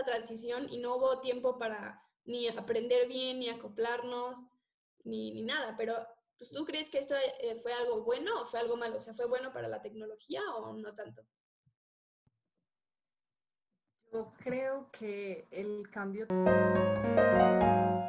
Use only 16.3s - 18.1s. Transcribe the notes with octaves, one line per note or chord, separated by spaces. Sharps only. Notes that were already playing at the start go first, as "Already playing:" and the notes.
Already playing: F#3
G#2 C5 D#5
G#2 C#5
C#5
A#3
C5 D#5
F#3 F5
D#5 F#5
G#2 F5 G#5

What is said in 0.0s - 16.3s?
transición y no hubo tiempo para ni aprender bien, ni acoplarnos, ni, ni nada. Pero, pues, ¿tú crees que esto eh, fue algo bueno o fue algo malo? O sea, ¿fue bueno para la tecnología o no tanto? Yo creo que el cambio